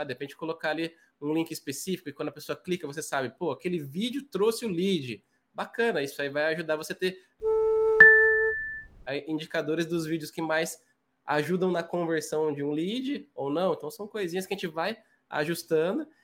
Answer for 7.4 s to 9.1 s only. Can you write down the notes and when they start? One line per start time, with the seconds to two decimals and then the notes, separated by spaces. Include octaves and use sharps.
7.43 A4
8.00 A6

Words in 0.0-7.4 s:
Ah, de repente colocar ali um link específico e quando a pessoa clica, você sabe, pô, aquele vídeo trouxe o lead. Bacana, isso aí vai ajudar você a ter